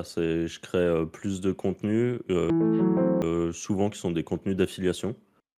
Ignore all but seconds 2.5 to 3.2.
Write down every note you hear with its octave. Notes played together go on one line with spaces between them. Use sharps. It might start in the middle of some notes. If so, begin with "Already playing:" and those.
Already playing: E3
A3
F#3
C4